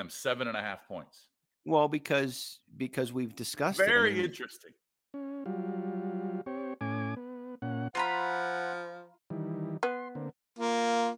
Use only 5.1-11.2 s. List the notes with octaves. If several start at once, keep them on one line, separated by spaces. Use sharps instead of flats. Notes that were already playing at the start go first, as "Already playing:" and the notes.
C#4
F#3 G3 F4
C4 G4 C#5
A2 C#4 G#5 D6
B3
A#2 C#4 F#5
F3 F4 F#5 A#5 B5
D#3 E3 G3
B3 C6
D3 A#3 C4
A#3 F4